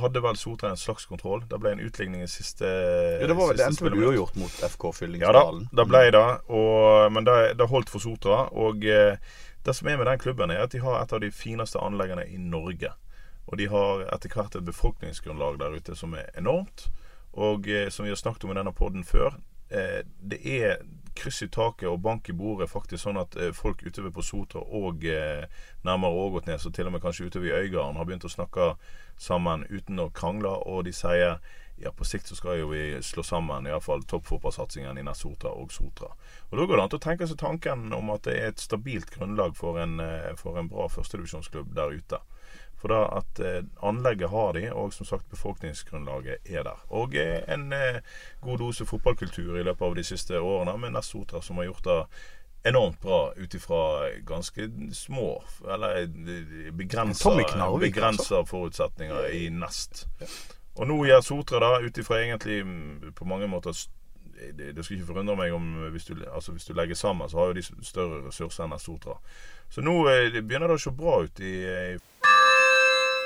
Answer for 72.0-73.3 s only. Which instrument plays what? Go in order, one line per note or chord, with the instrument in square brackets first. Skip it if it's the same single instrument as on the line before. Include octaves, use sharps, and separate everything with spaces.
[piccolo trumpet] C5 [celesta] D6 G#6 A6 [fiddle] E6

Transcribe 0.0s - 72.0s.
hadde vel Sotra en slags kontroll. Det ble en utligning i siste Ja, det, var, det siste endte vel uavgjort mot FK Fyllingsdalen? Ja da, det ble det. Og, men det, det holdt for Sotra. Og eh, det som er med den klubben, er at de har et av de fineste anleggene i Norge. Og de har etter hvert et befolkningsgrunnlag der ute som er enormt. Og eh, som vi har snakket om i denne podden før, eh, det er kryss i taket og bank i bordet faktisk sånn at eh, folk utover på Sotra og nærmere Ågotnes, og til og med kanskje utover i Øygarden, har begynt å snakke sammen uten å krangle, og de sier ja, på sikt så skal jo vi slå sammen i hvert fall toppfotballsatsingen i Sotra og Sotra. Og Da går det an å tenke seg tanken om at det er et stabilt grunnlag for en, for en bra førstedivisjonsklubb der ute. For da at eh, anlegget har de, og som sagt befolkningsgrunnlaget er der. Og eh, en eh, god dose fotballkultur i løpet av de siste årene med Nessotra, som har gjort det enormt bra ut ifra ganske små, eller begrensa, Knarvik, begrensa forutsetninger i Nest. Og nå gjør Sotra da, ut ifra egentlig mm, på mange måter det, det skal ikke forundre meg om hvis du, altså hvis du legger sammen, så har jo de større ressurser enn Sotra. Så nå eh, det begynner det å se bra ut i, i